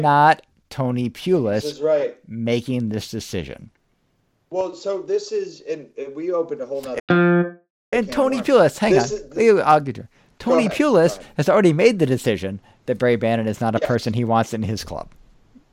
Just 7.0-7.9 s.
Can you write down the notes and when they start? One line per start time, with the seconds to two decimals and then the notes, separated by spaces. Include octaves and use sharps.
7.10 F3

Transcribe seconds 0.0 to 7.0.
not Tony Pulis right. making this decision. Well, so this is, and, and we opened a whole nother.